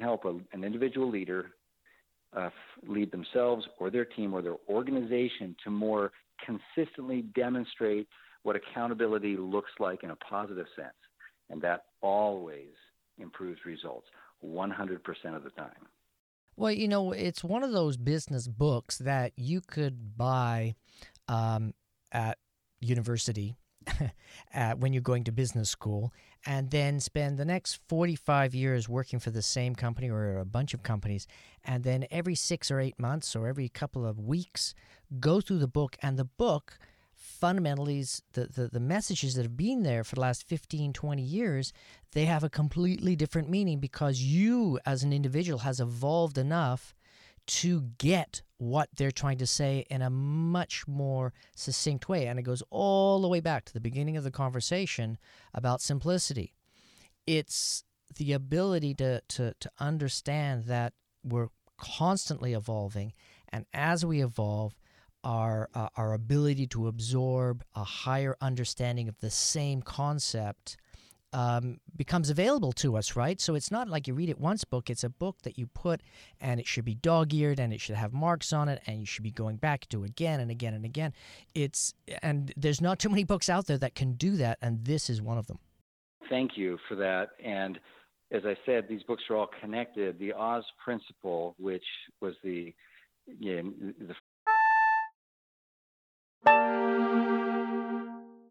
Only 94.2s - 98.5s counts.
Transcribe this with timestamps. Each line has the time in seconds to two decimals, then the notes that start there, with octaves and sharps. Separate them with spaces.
94.47 A5
96.46 A#3 G4 D5 A5